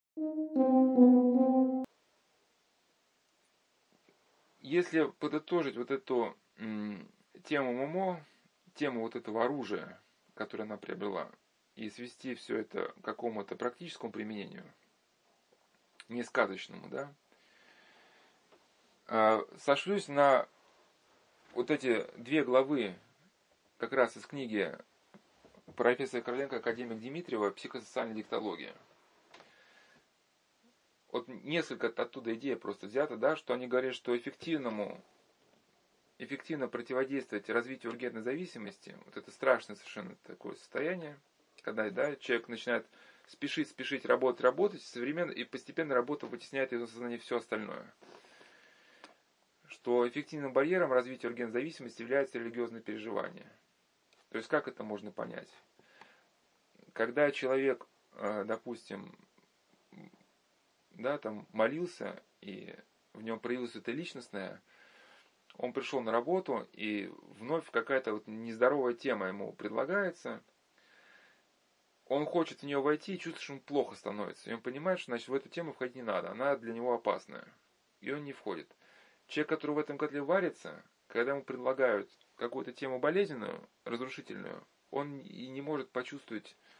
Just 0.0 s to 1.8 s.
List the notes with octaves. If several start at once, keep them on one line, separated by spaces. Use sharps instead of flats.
D#4
C4
B3
C4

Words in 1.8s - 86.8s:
Если подытожить вот эту тему Момо, тему вот этого оружия, которое она приобрела, и свести все это к какому-то практическому применению, не сказочному, да, а, сошлюсь на вот эти две главы как раз из книги профессора Короленко «Академик Дмитриева. Психосоциальная диктология». Вот несколько оттуда идей просто взято, да, что они говорят, что эффективному, эффективно противодействовать развитию ургентной зависимости, вот это страшное совершенно такое состояние, когда да, человек начинает спешить, спешить, работать, работать, современно и постепенно работа вытесняет из сознания все остальное– что эффективным барьером развития организависимости является религиозное переживание. То есть как это можно понять? Когда человек, э, допустим, да, там молился, и в нем проявилось это личностное, он пришел на работу, и вновь какая-то вот нездоровая тема ему предлагается, он хочет в нее войти и чувствует, что ему плохо становится. И он понимает, что значит, в эту тему входить не надо, она для него опасная. И он не входит. Человек, который в этом котле варится, когда ему предлагают какую-то тему болезненную, разрушительную, он и не может почувствовать